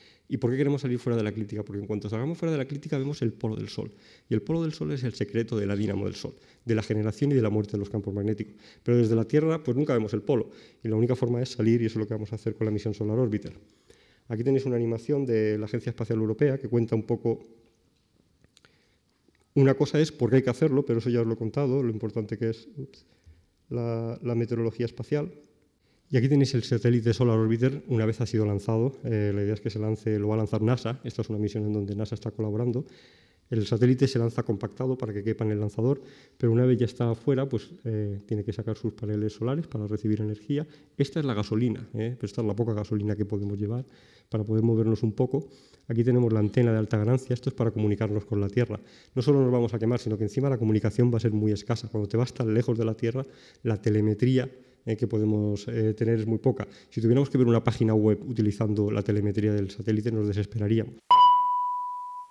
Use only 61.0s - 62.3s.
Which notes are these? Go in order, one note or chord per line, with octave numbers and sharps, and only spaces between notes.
B5